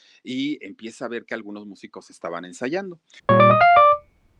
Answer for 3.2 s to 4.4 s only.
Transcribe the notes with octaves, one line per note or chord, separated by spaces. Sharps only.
A#2 G3 C#5 C#6
D5 D6
D#5 D#6
F5 F6
D5 D6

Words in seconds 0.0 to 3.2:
y empieza a ver que algunos músicos estaban ensayando.